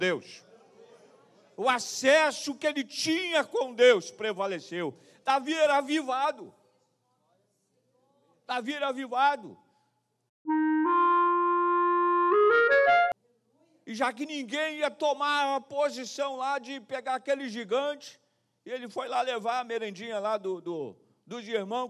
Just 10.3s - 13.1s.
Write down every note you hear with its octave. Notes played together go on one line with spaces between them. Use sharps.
D#4
F4
G#4
A#4
C#5
F5